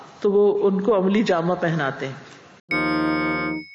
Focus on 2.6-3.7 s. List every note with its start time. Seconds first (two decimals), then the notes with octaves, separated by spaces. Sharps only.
2.71 D#2 F3 D#4 C#7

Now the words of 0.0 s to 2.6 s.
تو وہ ان کو عملی جامہ پہناتے ہیں۔